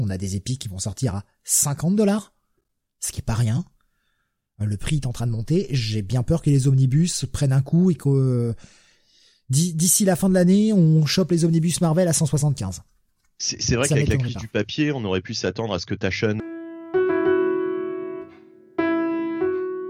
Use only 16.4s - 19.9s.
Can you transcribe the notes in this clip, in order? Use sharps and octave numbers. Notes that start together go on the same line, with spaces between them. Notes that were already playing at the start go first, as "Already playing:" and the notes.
Already playing: E4
F#4
E4
F#4
E4
F#4